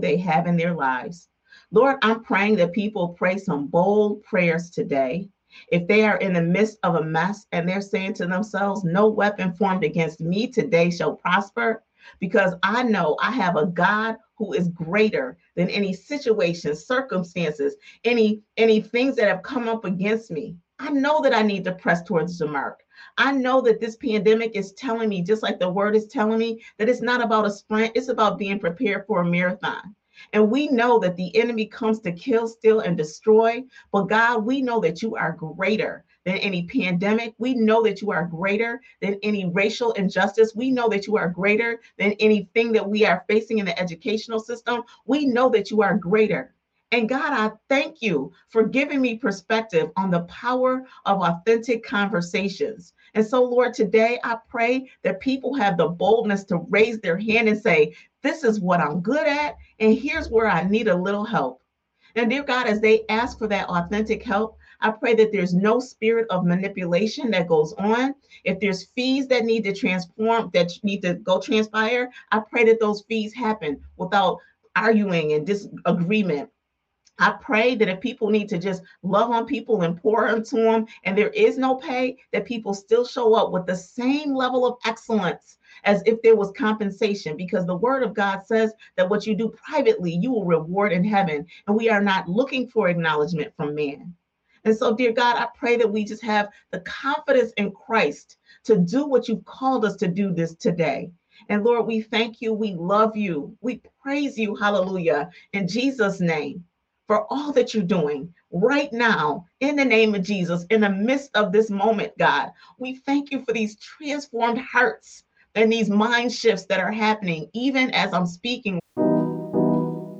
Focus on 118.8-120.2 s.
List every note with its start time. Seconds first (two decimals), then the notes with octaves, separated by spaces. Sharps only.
118.97 E3 G3 B3 D#4 F#4
119.53 E3 G3 B3 D#4 F#4